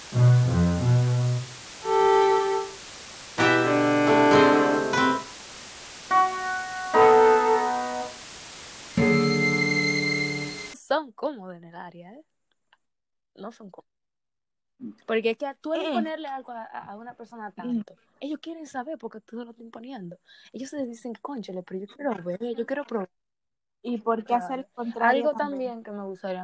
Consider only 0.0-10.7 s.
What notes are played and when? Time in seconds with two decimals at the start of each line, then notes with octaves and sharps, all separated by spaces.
0.12 B2
0.45 F2
0.78 B2
1.85 G4 A4
3.38 B2 E3 G4 E5 A#5
3.66 D3
4.06 C3 A3 E4
4.31 G#3 C4 C5 E5
4.93 C4 B4
6.11 F#4
6.94 B3 D#4 A4
8.97 D3 D#3 F#3 A#3 G#4 C7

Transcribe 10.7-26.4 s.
son cómodos en el área, ¿eh? No son cómodos. Porque es que tú al imponerle algo a, a, una persona tanto, ellos quieren saber porque tú lo estás imponiendo. Ellos se dicen, conchale, pero yo quiero ver, yo quiero probar. ¿Y por qué hacer el contrario? Algo también que me gustaría